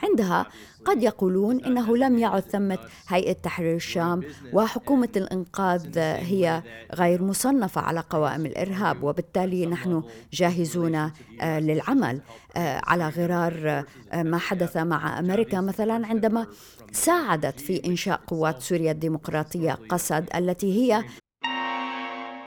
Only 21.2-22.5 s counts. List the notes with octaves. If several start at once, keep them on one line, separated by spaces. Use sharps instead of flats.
A#2 C4 C#5 A#5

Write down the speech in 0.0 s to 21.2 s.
عندها قد يقولون إنه لم يعد ثمة هيئة تحرير الشام وحكومة الإنقاذ هي غير مصنفة على قوائم الإرهاب وبالتالي نحن جاهزون آه، للعمل آه، على غرار آه، ما حدث مع أمريكا مثلا عندما ساعدت في إنشاء قوات سوريا الديمقراطية قسد التي هي